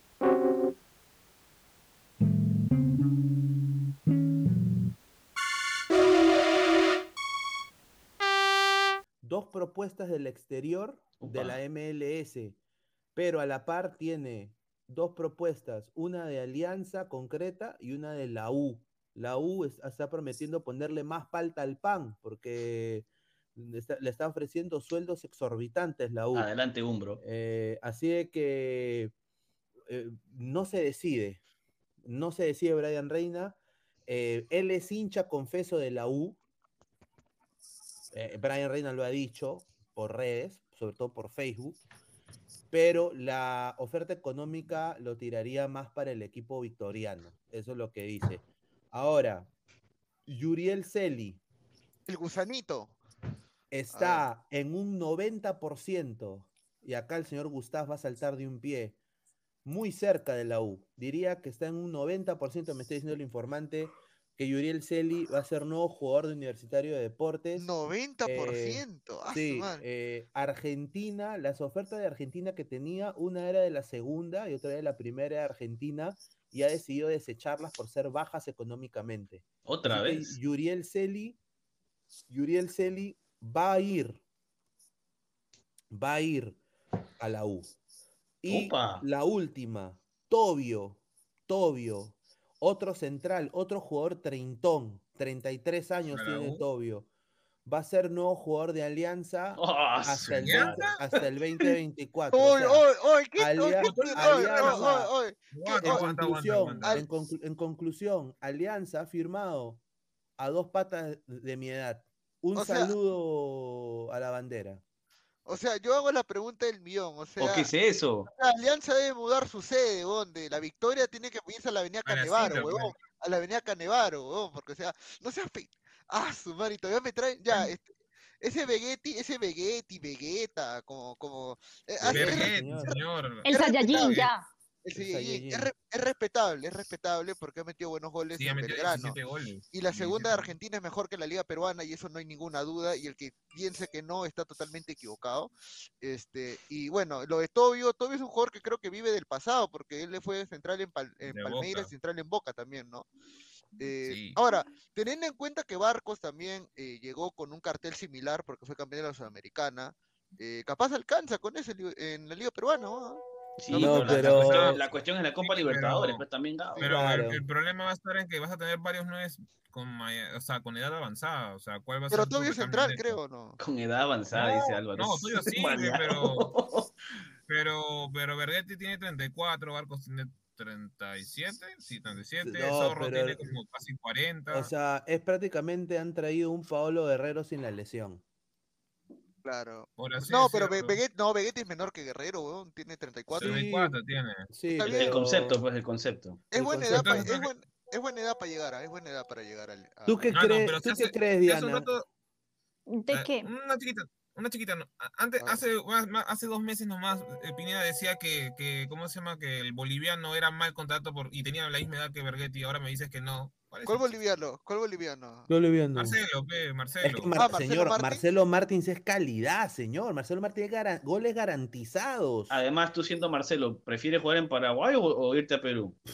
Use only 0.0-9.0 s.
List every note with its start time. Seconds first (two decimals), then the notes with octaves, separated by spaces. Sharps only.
0.21 C4 C#4 F#4 G4 C5
2.20 A2 D#3 G3 A3
2.71 E1 C#3 B3 C4
2.99 C#3 C#4 D4
4.07 D#3 C4 C#4
4.45 F1 A#2 E3 F#3
5.36 C#6 F6 F#6 A6 C7 C#7
5.90 E4 F#4 D5 D#5 F5
7.17 C#6
8.21 G4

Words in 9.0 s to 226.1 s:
dos propuestas del exterior de la MLS, pero a la par tiene dos propuestas, una de alianza concreta y una de la U. La U está prometiendo ponerle más palta al pan porque le está, ofreciendo sueldos exorbitantes la U. Adelante, Umbro. Eh, así de que eh, no se decide, no se decide Brian Reina. Eh, él es hincha, confeso, de la U. Brian Reina lo ha dicho por redes, sobre todo por Facebook pero la oferta económica lo tiraría más para el equipo victoriano. Eso es lo que dice. Ahora, Yuriel Celi. El gusanito. Está en un 90%, y acá el señor Gustav va a saltar de un pie, muy cerca de la U. Diría que está en un 90%, me está diciendo el informante, que Yuriel Celi va a ser nuevo jugador de Universitario de Deportes. 90%. Eh, sí, eh, Argentina, las ofertas de Argentina que tenía, una era de la segunda y otra era de la primera de Argentina, y ha decidido desecharlas por ser bajas económicamente. Otra vez. Yuriel Celi, Yuriel Celi va a ir, va a ir a la U. Y la última, Tobio, Tobio, otro central, otro jugador treintón, 33 años tiene Tobio. Va a ser nuevo jugador de Alianza hasta, el hasta, el 2024. En conclusión, Alianza ha firmado a dos patas de mi edad. Un saludo a la bandera. O sea, yo hago la pregunta del millón. O sea, qué es eso? La Alianza debe mudar su sede, donde la victoria tiene que irse a la Avenida Canevaro, huevón. Pues. A la Avenida Canevaro, huevón, porque o sea, no sea fe... Ah, su madre, todavía me traen. Ya, este, ese Vegetti, ese Vegetti, Vegeta, como, como. Eh, señor. El Saiyajin, ya. Es, respetable, es respetable porque ha metido buenos goles en Belgrano. Y la segunda de Argentina es mejor que la liga peruana y eso no hay ninguna duda. Y el que piense que no está totalmente equivocado. Este y bueno, lo de Tobio, Tobio es un jugador que creo que vive del pasado porque él le fue central en, Palmeiras, central en Boca también, ¿no? Eh, ahora, teniendo en cuenta que Barcos también eh, llegó con un cartel similar porque fue campeón de la Sudamericana, eh, capaz alcanza con ese en la liga peruana. ¿no? Sí, no, pero, la, cuestión, es la Copa Libertadores, pues también Pero el, problema va a estar en que vas a tener varios nueve con, o sea, con edad avanzada. O sea, ¿cuál va a pero ser todavía central, creo, ¿no? Con edad avanzada, dice Álvaro. No, tuyo sí, pero. Pero, pero Verdetti tiene 34, Barcos tiene 37, sí, 37, no, Zorro tiene como casi 40. O sea, es prácticamente han traído un Paolo Guerrero sin la lesión. Claro. No, pero Vegetti, no, Vegetti es menor que Guerrero, weón. Tiene 34. 34 tiene. Sí, El concepto, pues, el concepto. Es buena edad para es, buen, es buena edad para llegar, es buena edad para llegar al. ¿Tú qué crees, ¿tú qué crees Diana? ¿De eh, qué? Una chiquita. Una chiquita, antes, ah. hace, hace dos meses nomás, eh, Pineda decía que, que, ¿cómo se llama? Que el boliviano era mal contrato por, y tenía la misma edad que Berghetti, ahora me dices que no. ¿Cuál, boliviano? ¿Cuál boliviano? Boliviano. Marcelo, Marcelo. Ah, señor, Marcelo Martins es calidad, señor. Marcelo Martins es goles garantizados. Además, tú siendo Marcelo, ¿prefieres jugar en Paraguay o, irte a Perú?